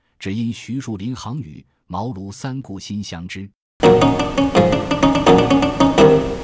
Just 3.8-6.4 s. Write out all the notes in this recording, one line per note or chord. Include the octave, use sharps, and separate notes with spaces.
A#1 A#2 F#3 D4
C#4 D#4
D4
C#4
G#2 F3 G#3
D4
D4
C#4 D#4
D4
A#1 A#2 F#3 C#4 D#4
D4
C#4
D4
C#4 D#4
C2 C3 D#3 D4 E4